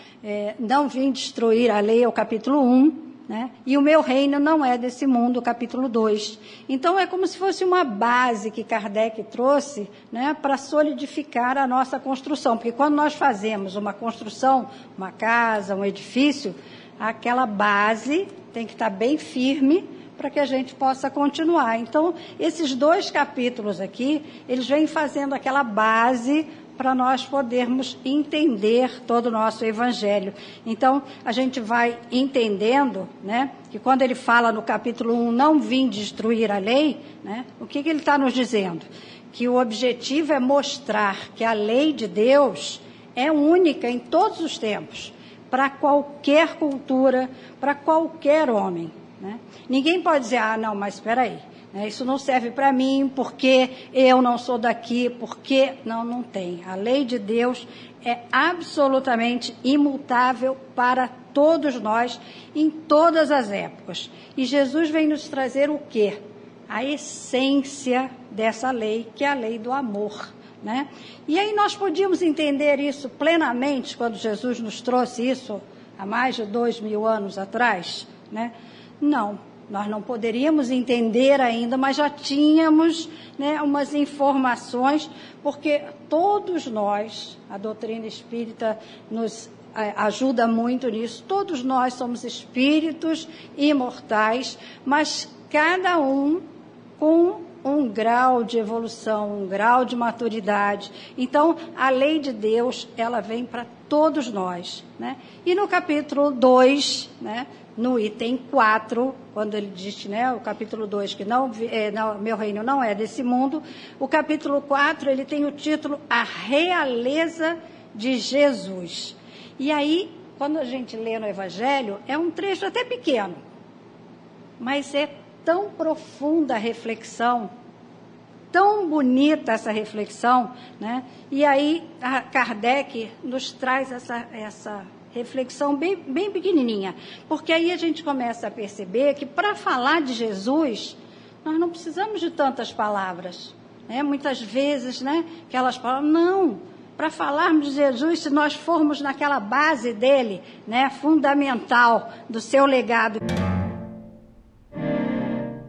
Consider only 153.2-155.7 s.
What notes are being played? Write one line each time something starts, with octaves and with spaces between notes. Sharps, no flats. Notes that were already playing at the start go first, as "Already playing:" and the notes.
Already playing: A#2 F3 A3
F2
F#2
C3 D#3 G3 A#3 D4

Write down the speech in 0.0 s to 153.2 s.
É, não vim destruir a lei, é o capítulo 1, um, né? E o meu reino não é desse mundo, capítulo 2. Então é como se fosse uma base que Kardec trouxe né, para solidificar a nossa construção. Porque quando nós fazemos uma construção, uma casa, um edifício, aquela base tem que estar bem firme para que a gente possa continuar. Então, esses dois capítulos aqui, eles vêm fazendo aquela base para nós podermos entender todo o nosso evangelho. Então, a gente vai entendendo, né, que quando ele fala no capítulo 1, não vim destruir a lei, né, o que, que ele está nos dizendo? Que o objetivo é mostrar que a lei de Deus é única em todos os tempos, para qualquer cultura, para qualquer homem. Ninguém pode dizer, ah, não, mas espera aí, né? Isso não serve para mim porque eu não sou daqui, porque. Não, não tem. A lei de Deus é absolutamente imutável para todos nós, em todas as épocas. E Jesus vem nos trazer o quê? A essência dessa lei, que é a lei do amor. Né? E aí nós podíamos entender isso plenamente quando Jesus nos trouxe isso há mais de dois mil anos atrás? Né? Não, nós não poderíamos entender ainda, mas já tínhamos né, umas informações, porque todos nós, a doutrina espírita nos é, ajuda muito nisso, todos nós somos espíritos imortais, mas cada um com um grau de evolução, um grau de maturidade. Então, a lei de Deus, ela vem para todos nós. Né? E no capítulo 2, né, no item 4, quando ele diz, né, o capítulo 2, que não, é, não, meu reino não é desse mundo, o capítulo 4, ele tem o título A Realeza de Jesus. E aí, quando a gente lê no Evangelho, é um trecho até pequeno, mas é tão profunda a reflexão, tão bonita essa reflexão, né? E aí, Kardec nos traz essa, essa reflexão bem, bem pequenininha, porque aí a gente começa a perceber que para falar de Jesus, nós não precisamos de tantas palavras. Né? Muitas vezes, né, aquelas palavras, não. Para falarmos de Jesus, se nós formos naquela base dele, né, fundamental do seu legado,